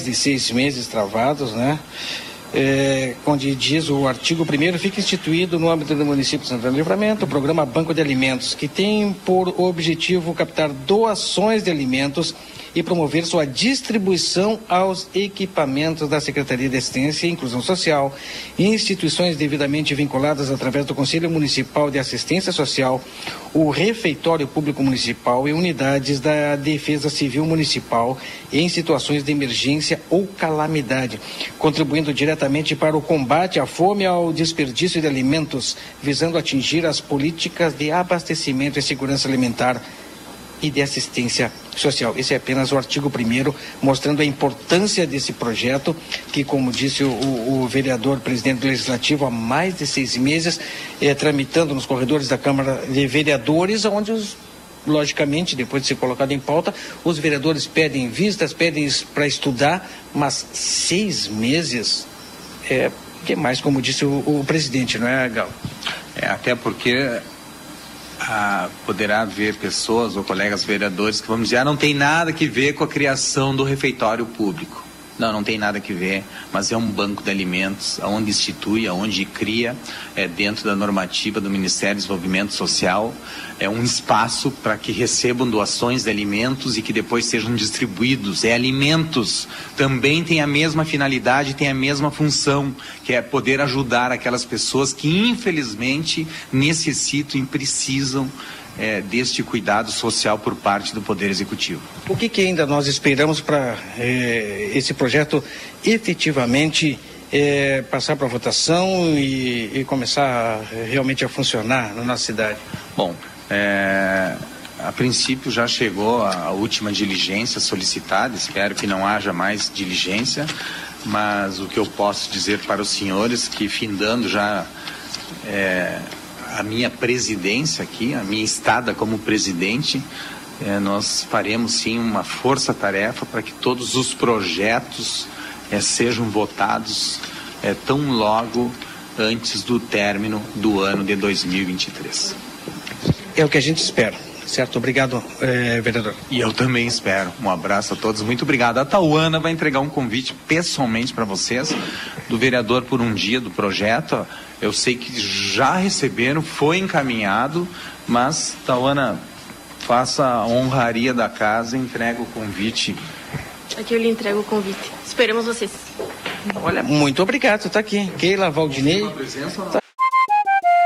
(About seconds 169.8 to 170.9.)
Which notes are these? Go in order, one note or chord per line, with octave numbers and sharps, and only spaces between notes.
C6
C6
G#5
G5
F5